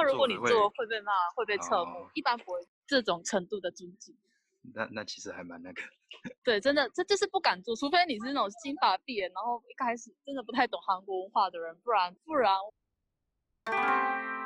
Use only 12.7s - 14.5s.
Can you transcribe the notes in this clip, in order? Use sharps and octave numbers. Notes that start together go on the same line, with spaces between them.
A3
G4
B3
C#4
C4